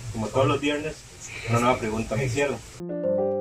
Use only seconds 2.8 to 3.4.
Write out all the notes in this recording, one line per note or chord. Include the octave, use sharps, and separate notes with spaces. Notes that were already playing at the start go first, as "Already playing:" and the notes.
Already playing: F3
D4
G2 C5
G4